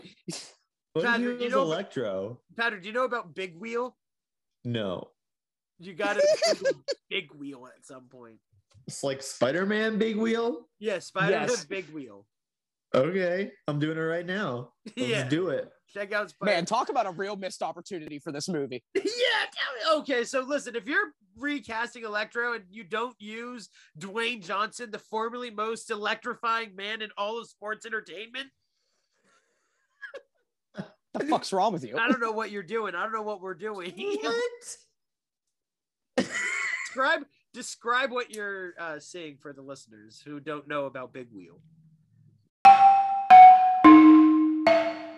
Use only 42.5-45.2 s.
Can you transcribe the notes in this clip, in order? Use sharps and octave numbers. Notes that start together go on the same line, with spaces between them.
G5
F#5
D#4
E5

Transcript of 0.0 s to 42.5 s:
what if he Patrick, was you know- Electro? Patrick, do you know about Big Wheel? No. You got to Big Wheel at some point. It's like Spider-Man Big Wheel. Yeah, Spider-Man Yes. Big Wheel. Okay, I'm doing it right now. Let's yeah, do it. check out Spider. Man, talk about a real missed opportunity for this movie. yeah. Okay, so listen, if you're recasting Electro and you don't use Dwayne Johnson, the formerly most electrifying man in all of sports entertainment, The fuck's wrong with you? I don't know what you're doing. I don't know what we're doing. What? describe describe what you're uh, seeing for the listeners who don't know about Big Wheel.